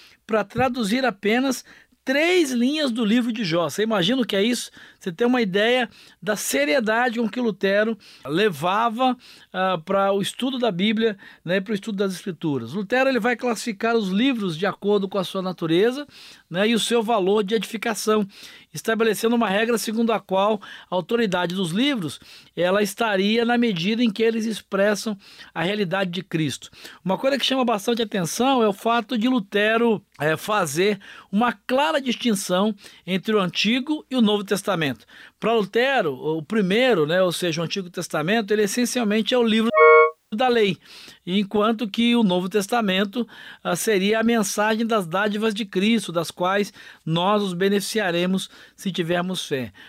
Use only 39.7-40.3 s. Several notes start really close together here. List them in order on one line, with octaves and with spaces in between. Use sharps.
D#5 C#6 A#4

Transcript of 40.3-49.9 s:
da lei, enquanto que o Novo Testamento ah, seria a mensagem das dádivas de Cristo, das quais nós os beneficiaremos se tivermos fé.